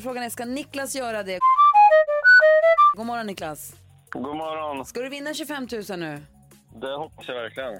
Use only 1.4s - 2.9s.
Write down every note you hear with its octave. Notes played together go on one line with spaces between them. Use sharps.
C6
D6
G#5
D#5
D5
F#6
D#5
E5
D6